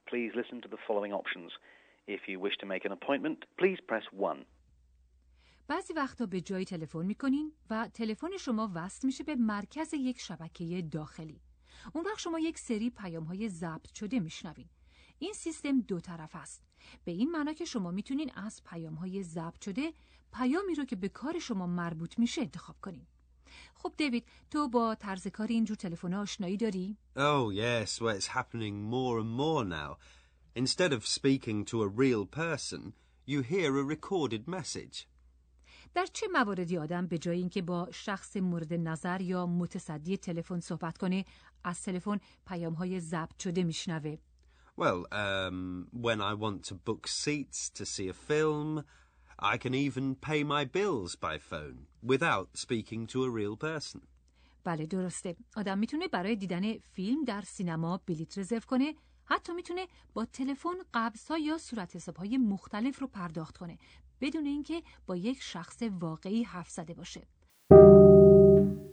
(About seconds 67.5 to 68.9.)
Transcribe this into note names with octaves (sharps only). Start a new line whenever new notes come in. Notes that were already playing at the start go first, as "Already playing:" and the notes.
E2 D3 G3 F#4 G4 D#5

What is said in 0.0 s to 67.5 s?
Please listen to the following options. If you wish to make an appointment, please press 1. بعضی وقتا به جایی تلفن میکنین و تلفن شما وصل میشه به مرکز یک شبکه داخلی. اون وقت شما یک سری پیام های ضبط شده میشنوین. این سیستم دو طرف است. به این معنا که شما می‌تونین از پیام های ضبط شده پیامی رو که به کار شما مربوط میشه انتخاب کنین. خب دیوید تو با طرز کار اینجور تلفن آشنایی داری؟ Oh, yes, well, it's happening more and more now. Instead of speaking to a real person, you hear a recorded message. در چه مواردی آدم به جای اینکه با شخص مورد نظر یا متصدی تلفن صحبت کنه از تلفن پیام های ضبط شده میشنوه؟ Well, um, when I want to book seats to see a film, I can even pay my bills by phone without speaking to a real person. بله درسته. آدم می‌تونه برای دیدن فیلم در سینما بلیت رزرو کنه حتی می‌تونه با تلفن قبض‌ها یا صورت حساب‌های مختلف رو پرداخت کنه. بدون اینکه با یک شخص واقعی حرف زده باشه